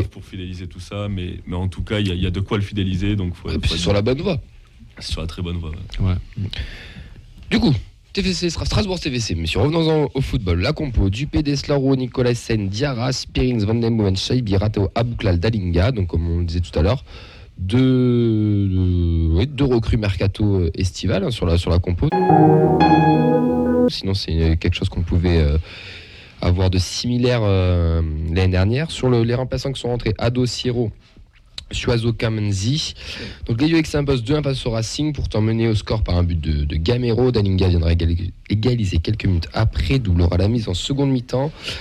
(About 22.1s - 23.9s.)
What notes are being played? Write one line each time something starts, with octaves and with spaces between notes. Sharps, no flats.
F#3 G#5
D#3
F#3
E2
D#3 G#5
D#3
B3
B3
E2
B3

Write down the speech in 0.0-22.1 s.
pour fidéliser tout ça, mais, mais en tout cas, il y, a- il y a de quoi le fidéliser. Donc faut, Et puis faut être sur la bonne voie. sur la très bonne voie. ouais. Ouais. Du coup, TFC Strasbourg TFC, messieurs. Revenons-en au football. La compo Dupé, Deslaro, Nicolas Sen, Diarra, Spearings, Van Den Boomen, Shaibi, Ratao, Abouklal, Dalinga. Donc, comme on le disait tout à l'heure, deux, recrues mercato euh, estival hein, sur, la, compo.